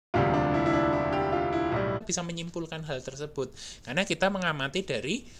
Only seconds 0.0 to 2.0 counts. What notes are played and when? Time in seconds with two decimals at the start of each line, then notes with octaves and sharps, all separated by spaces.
0.14 E1 D2 C3 G3 F4
0.34 D4
0.54 E4
0.66 E4
0.73 D4
0.93 E4
1.13 G4
1.32 F4
1.53 E4
1.72 B1 A2 G3 E4